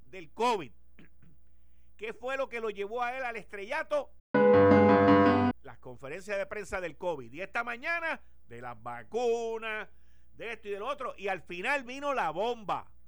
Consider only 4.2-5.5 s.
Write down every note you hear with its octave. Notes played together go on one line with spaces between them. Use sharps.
G#3 B4
G2
G#3
G2
G2
B3